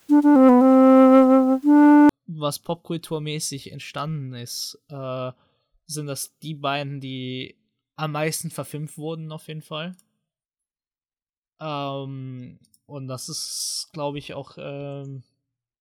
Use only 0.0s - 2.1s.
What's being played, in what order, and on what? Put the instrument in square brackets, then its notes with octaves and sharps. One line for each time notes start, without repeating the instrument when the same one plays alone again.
[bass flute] D4
D4
C4
B3
C4
D4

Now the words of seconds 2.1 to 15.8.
was popkulturmäßig entstanden ist, äh, sind das die beiden, die am meisten verfilmt wurden, auf jeden Fall. Ähm, und das ist, glaube ich, auch ähm,